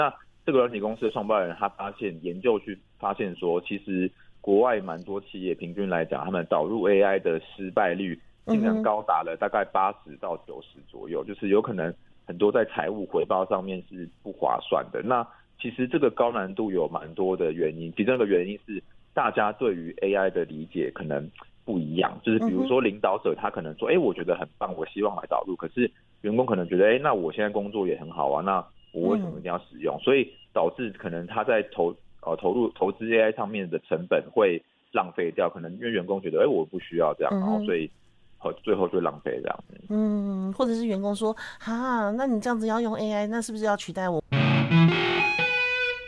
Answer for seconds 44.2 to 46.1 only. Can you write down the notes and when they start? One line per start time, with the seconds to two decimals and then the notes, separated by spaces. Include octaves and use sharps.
44.32 A2 C#3
44.71 E3
44.88 F4 G4
45.20 G#5
45.39 B4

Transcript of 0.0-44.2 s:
那这个软体公司的创办人他发现研究去发现说，其实。国外蛮多企业平均来讲，他们导入 AI 的失败率竟然高达了大概八十到九十左右，就是有可能很多在财务回报上面是不划算的。那 其实这个高难度有蛮多的原因，其中一个原因是大家对于 AI 的理解可能 不一样，就是比如说领导者他可能说，哎，我觉得很棒，我希望来导入，可是员工可能觉得，哎，那我现在工作也很好啊，那我为什么一定要使用？所以导致可能他在投。呃，投入投资 AI 上面的成本会 浪费掉，可能因为员工觉得，哎，我不需要这样，然后所以和最后就浪费这样。嗯，或者是员工说，哈，那你这样子要用 AI，那是不是要取代我？